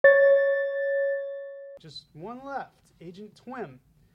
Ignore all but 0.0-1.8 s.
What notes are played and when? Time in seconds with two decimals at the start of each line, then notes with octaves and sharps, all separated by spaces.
0.04 C#5 A6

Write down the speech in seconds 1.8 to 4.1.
Just one left. Agent Twim.